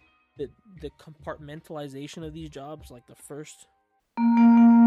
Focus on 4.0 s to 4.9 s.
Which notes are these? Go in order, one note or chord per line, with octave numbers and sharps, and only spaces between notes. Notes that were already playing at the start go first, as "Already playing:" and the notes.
A#3
A#3
A#3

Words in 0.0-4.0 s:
the the compartmentalization of these jobs, like the first